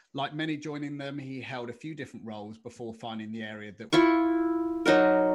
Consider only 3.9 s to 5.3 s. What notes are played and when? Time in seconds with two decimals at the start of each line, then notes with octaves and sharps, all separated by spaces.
3.93 E4 F4 C#6
4.86 F#3 D#4 F#4 A#4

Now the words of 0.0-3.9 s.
Like many joining them, he held a few different roles before finding the area that